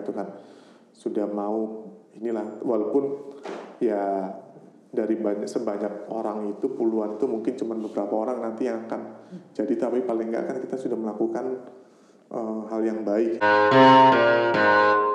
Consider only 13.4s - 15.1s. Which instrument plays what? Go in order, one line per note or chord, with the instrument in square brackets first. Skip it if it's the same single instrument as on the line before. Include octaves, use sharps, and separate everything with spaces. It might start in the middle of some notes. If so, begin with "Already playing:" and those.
Already playing: [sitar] G#2
C3
A#2
G#2